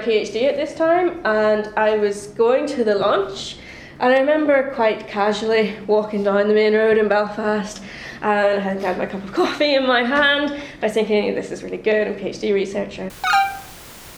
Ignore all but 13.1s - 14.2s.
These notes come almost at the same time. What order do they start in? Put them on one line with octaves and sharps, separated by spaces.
F#5 D#6 F6 G5